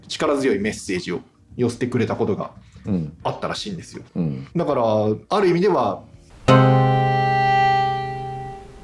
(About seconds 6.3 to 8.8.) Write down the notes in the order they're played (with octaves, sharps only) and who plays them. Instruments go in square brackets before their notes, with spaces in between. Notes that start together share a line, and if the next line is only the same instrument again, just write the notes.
[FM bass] C3 [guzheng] G#3 A4 F#5 [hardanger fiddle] G4 [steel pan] C5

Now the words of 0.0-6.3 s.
力強いメッセージを寄せてくれたことがうん。あったらしいんですよ。うん。だから、ある意味では